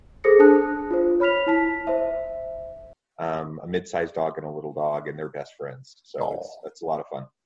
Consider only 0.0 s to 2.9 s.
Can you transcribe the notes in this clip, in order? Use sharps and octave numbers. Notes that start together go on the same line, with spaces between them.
G#4 A4 C5 D#6 A#6 C#7
D4 C5 A5 D#6 F#6
F4 C5
C#5 B5 F6 B6 F7
E4 A5 B6
C5 E5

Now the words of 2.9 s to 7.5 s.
um, a mid-sized dog and a little dog, and they're best friends. So oh. it's it's a lot of fun.